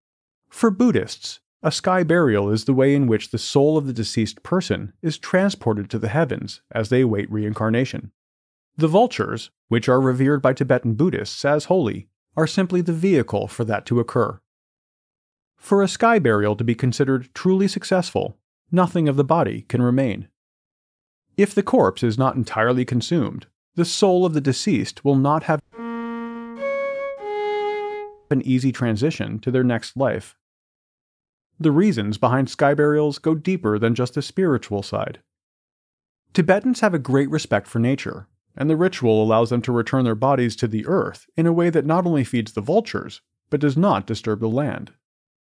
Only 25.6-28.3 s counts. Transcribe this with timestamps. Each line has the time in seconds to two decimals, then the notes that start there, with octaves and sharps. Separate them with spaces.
25.76 A#3
26.58 C#5
27.22 G#4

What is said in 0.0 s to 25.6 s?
For Buddhists, a sky burial is the way in which the soul of the deceased person is transported to the heavens as they await reincarnation. The vultures, which are revered by Tibetan Buddhists as holy, are simply the vehicle for that to occur. For a sky burial to be considered truly successful, nothing of the body can remain. If the corpse is not entirely consumed, the soul of the deceased will not have